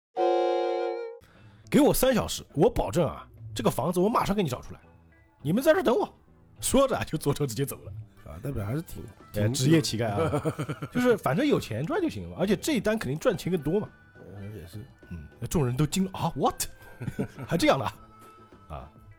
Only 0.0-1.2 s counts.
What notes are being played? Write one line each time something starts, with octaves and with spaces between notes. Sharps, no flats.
F4 G#4 A#4 C5 C#5 F#5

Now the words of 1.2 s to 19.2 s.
给我三小时，我保证啊，这个房子我马上给你找出来，你们在这等我。说着啊就坐车直接走了。啊，代表还是挺职业乞丐啊，就是反正有钱赚就行了嘛，而且这一单肯定赚钱更多嘛。呃也是 嗯，众人都惊了啊，what？还这样的啊？啊，